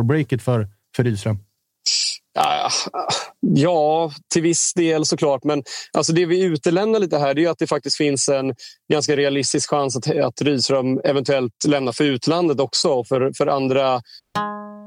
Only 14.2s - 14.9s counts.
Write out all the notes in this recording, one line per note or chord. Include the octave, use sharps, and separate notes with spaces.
G#3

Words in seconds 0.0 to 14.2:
break it för, för Rydström? Ja, ja, Ja, till viss del såklart. Men alltså det vi utelämnar lite här är att det faktiskt finns en ganska realistisk chans att, att Rydström eventuellt lämnar för utlandet också och för, för andra